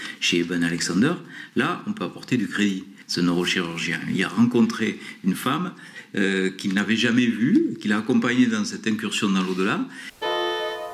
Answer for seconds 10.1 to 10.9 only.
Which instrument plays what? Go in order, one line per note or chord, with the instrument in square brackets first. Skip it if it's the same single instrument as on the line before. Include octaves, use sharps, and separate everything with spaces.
[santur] F4 B4 [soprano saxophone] A4 [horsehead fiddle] D#5